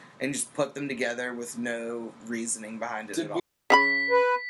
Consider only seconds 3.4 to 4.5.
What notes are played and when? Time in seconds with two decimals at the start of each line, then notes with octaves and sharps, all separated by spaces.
3.70 C#3 F4 B5 B6
4.10 B4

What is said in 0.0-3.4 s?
and just put them together with no reasoning behind it Did at all.